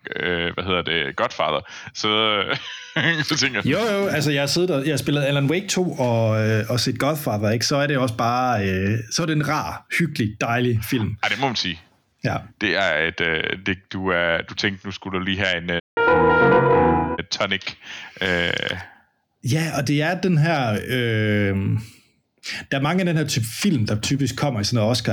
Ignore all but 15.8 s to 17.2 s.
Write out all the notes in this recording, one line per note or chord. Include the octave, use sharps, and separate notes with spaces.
A#4
E2 B4
A#4
C#3 F#3 A#3
B4
E2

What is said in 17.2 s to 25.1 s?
uh, tonic. Øh. Ja, og det er den her... Øh, der er mange af den her type film, der typisk kommer i sådan noget Oscar.